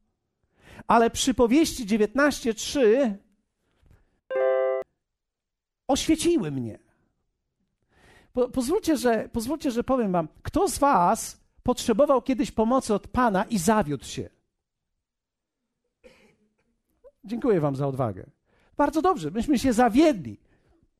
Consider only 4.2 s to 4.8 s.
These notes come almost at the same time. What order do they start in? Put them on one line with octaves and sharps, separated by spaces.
C5 G4 E5